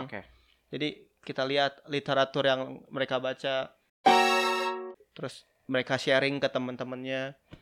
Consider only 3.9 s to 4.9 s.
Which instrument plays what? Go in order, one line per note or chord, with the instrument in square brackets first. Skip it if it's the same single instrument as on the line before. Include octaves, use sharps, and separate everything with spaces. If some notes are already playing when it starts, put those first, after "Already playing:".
[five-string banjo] A#3 F#4 G5 [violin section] C#5 A#5 E6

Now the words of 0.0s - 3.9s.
Oke. Jadi kita lihat literatur yang mereka baca,